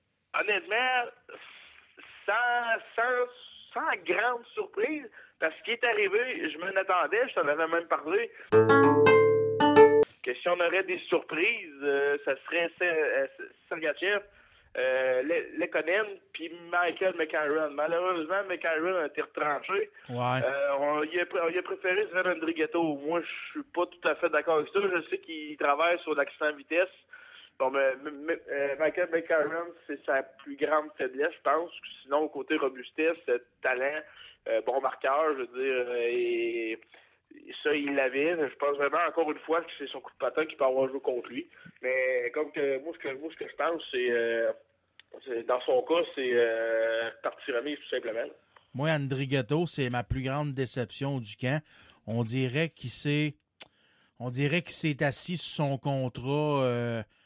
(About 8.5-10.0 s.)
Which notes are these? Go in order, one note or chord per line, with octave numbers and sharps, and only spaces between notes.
A2
C#4
D3
C5
D4
A4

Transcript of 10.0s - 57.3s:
que si on aurait des surprises, euh, ça serait Ser- euh, Sergachev, euh, Le- Lekonen, puis Michael McCarron. Malheureusement, McCarron a été retranché. Ouais. Euh, on, il, a, pr- il a préféré Sven Andrighetto. Moi, je suis pas tout à fait d'accord avec ça. Je sais qu'il travaille sur l'accent vitesse. Bon, mais, euh, Michael McCarron, c'est sa plus grande faiblesse, je pense. Sinon, au côté robustesse, euh, talent, euh, bon marqueur, je veux dire, et, ça, il l'avait. Je pense vraiment, encore une fois, que c'est son coup de patin qui peut avoir joué contre lui. Mais comme que moi, ce que, moi, ce que je pense, c'est, euh, c'est- dans son cas, c'est euh, partie remise, tout simplement. Moi, André c'est ma plus grande déception du camp. On dirait qu'il s'est, on dirait qu'il s'est assis sur son contrat euh,